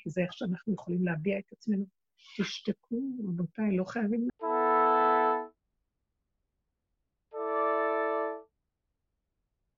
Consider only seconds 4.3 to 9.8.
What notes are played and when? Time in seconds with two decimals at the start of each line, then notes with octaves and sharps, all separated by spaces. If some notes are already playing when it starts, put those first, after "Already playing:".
4.42 B3 E4 A4
7.35 E4 A4 D5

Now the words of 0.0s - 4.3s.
כי זה איך שאנחנו יכולים להביע את עצמנו. תשתקו, רבותיי, לא חייבים